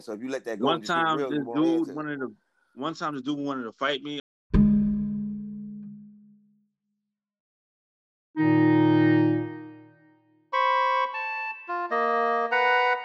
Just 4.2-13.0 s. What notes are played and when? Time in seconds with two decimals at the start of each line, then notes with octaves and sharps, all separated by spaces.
4.54 D3 G#3
8.38 A#2 D#3 D#4
10.53 C5 B5 C#6
11.14 A5
11.68 F4
11.91 A#3 D#5
12.52 B4 F#5 A#5